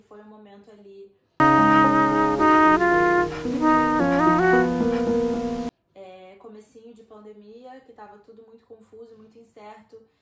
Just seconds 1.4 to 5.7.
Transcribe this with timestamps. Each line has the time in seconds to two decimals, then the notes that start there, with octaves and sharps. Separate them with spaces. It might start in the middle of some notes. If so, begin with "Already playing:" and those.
Already playing: C#3 D#4
1.58 G#3
1.84 C#4
2.11 G#4
2.38 D#4 F#4
2.65 F#3
2.79 F4
2.91 D#3
3.18 D#3
3.45 B3
3.52 C#4
3.59 D#4
3.73 D#3
3.99 F3 C#4
4.20 D#4
4.27 F3
4.39 F#4
4.53 B3
4.80 A#3
5.07 A#3
5.34 A#3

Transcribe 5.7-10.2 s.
é, comecinho de pandemia, que tava tudo muito confuso, muito incerto,